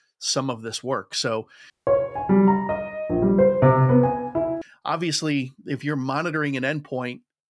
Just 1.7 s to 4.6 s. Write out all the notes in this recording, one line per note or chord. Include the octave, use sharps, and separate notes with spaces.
C#5
G#5
G3
A#5
D#5
A#1
G3
C5
C3
B3
G#5
E4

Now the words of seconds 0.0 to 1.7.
some of this work. So